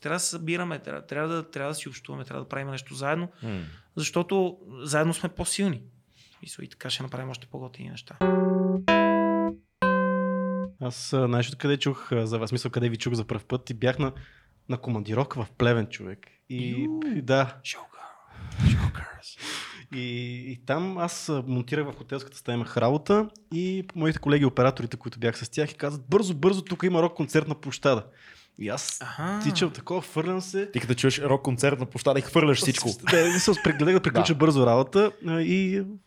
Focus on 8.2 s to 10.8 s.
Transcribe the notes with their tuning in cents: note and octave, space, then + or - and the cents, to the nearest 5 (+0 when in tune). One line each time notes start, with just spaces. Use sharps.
F#3 +0 G4 +0
G#3 -45 E4 +0 B4 +0
F#3 +35 C5 -25